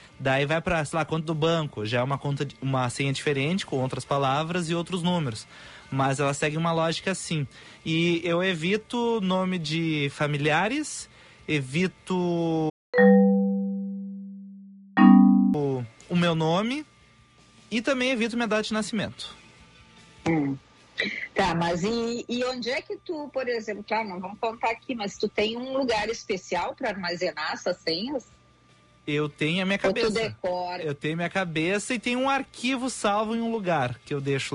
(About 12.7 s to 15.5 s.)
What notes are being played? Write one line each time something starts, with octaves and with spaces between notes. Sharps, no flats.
G3 B4
G3 B3 C#4 D#4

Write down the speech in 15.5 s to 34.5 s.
o meu nome e também evito minha data de nascimento. Tá, mas e, e onde é que tu, por exemplo, claro, não vamos contar aqui, mas tu tem um lugar especial para armazenar essas senhas? Eu tenho a minha Ou tu cabeça. decora? Eu tenho minha cabeça e tem um arquivo salvo em um lugar que eu deixo